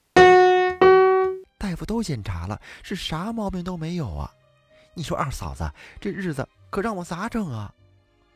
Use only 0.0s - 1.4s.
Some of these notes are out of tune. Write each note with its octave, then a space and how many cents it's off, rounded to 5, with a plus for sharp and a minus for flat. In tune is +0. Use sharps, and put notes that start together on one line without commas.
F#4 -20
F#4 +35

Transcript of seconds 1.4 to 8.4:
大夫都检查了，是啥毛病都没有啊。你说二嫂子这日子可让我咋整啊？